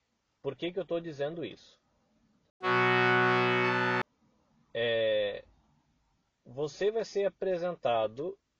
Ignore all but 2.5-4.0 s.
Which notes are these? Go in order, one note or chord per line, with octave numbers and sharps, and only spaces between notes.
B2 F#3 F#4
A5